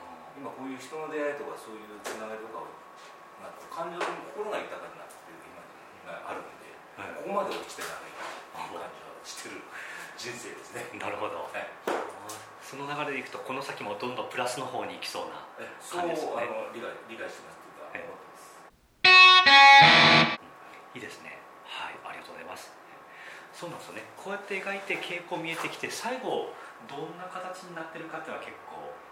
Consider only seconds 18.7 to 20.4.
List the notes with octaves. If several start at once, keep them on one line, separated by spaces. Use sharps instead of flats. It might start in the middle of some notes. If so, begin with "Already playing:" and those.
F#4
C#4
D#2 E3